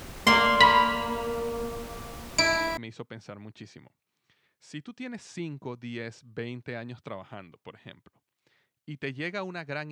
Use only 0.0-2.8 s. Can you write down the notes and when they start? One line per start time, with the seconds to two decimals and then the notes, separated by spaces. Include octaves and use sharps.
0.27 A#3 D5 C6
0.61 A#3 B5
2.38 E4 D7